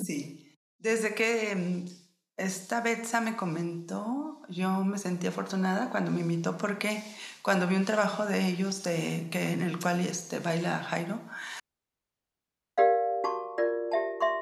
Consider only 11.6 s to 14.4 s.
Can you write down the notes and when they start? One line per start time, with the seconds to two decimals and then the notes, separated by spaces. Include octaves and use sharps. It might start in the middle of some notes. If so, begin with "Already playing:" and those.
12.78 G4 A#4 D5 F5
13.24 F#4 A5 C#6 D6
13.58 F4 A#4 D5
13.91 G4 E5 A5
14.20 E5 C6 C#6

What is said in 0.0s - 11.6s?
Sí, desde que mm, esta Betsa me comentó, yo me sentí afortunada cuando me invitó porque cuando vi un trabajo de ellos de, que, en el cual este, baila Jairo,